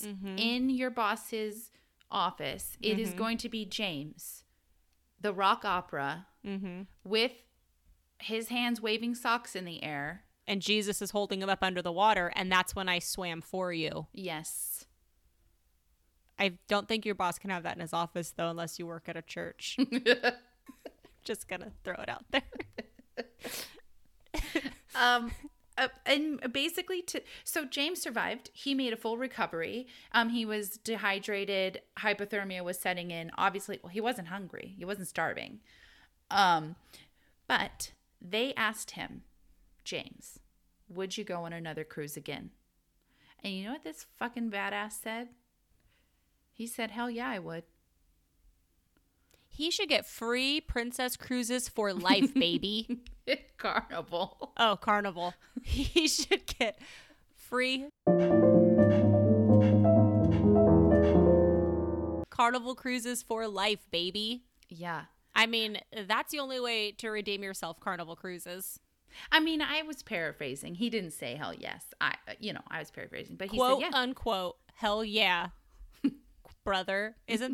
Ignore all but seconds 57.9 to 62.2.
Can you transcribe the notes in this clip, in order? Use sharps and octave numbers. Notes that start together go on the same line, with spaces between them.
F3 D5
A2 D5
C5
F3
G#2 D5
G#2
D5
A3
G#2 C5
G#2
E5
G#2
E2
G#3
E5
E2
G#3 D5
F3
C5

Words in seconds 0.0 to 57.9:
mm-hmm. in your boss's office, it is mm-hmm. going to be James, the rock opera, with his hands waving socks in the air. and Jesus is holding him up under the water and that's when I swam for you Yes. I don't think your boss can have that in his office though, unless you work at a church. Just gonna throw it out there. um uh, and basically to so james survived he made a full recovery um he was dehydrated hypothermia was setting in obviously well he wasn't hungry he wasn't starving um but they asked him james would you go on another cruise again and you know what this fucking badass said he said hell yeah i would He should get free princess cruises for life, baby. carnival oh, carnival. He should get free